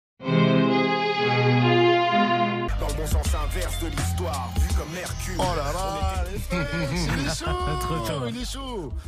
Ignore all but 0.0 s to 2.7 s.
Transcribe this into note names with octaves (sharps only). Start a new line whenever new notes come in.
C3 E3 G#3 C5
G#4
B2 G#3
F4
B2 G#3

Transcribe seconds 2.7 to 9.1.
Dans le bon sens inverse de l'histoire, vu comme Mercure. Oh là là, il est chaud, il est chaud.